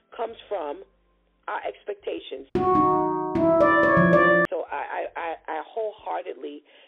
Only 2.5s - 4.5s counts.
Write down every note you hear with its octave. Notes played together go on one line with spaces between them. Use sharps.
F#4
D#4
E4
D5
C#5
F3
D5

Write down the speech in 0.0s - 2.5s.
comes from our expectations.